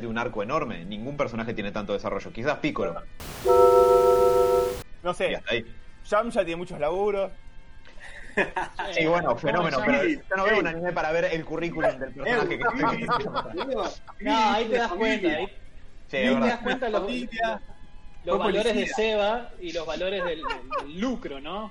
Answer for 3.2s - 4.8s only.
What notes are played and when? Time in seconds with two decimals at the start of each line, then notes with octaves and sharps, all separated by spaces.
3.44 F#4 G4 B4 F5 A#5 E6